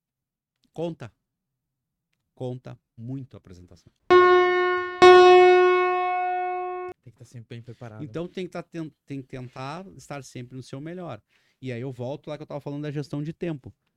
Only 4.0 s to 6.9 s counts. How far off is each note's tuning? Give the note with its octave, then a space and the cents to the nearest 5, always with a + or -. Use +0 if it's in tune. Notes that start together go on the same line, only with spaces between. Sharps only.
F#4 -45
F#4 -35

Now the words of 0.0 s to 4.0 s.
Conta. Conta muito apresentação.